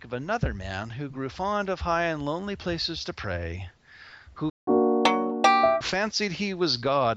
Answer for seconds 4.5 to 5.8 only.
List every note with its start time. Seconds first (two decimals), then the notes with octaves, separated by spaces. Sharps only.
4.67 A#3 D4 F#4
5.05 F#3
5.44 G4
5.63 E5